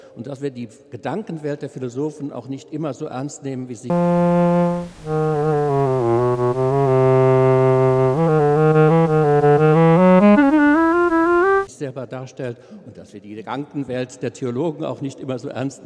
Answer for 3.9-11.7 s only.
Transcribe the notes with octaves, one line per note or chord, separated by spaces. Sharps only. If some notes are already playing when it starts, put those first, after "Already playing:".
Already playing: F3
D#3
D3
D#3
D3
C#3
C3
A#2
B2
B2
C3
C#3
C3
E3
D#3
D3
D#3
D#3
E3
D#3
D3
D3
D#3
E3
F#3
G#3
D4
C#4
D#4
D4
E4
F4
E4
F4
G4